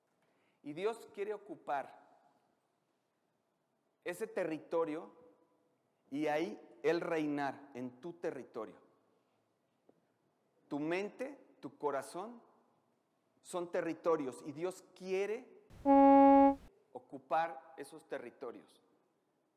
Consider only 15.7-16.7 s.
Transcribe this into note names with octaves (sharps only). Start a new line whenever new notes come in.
C#4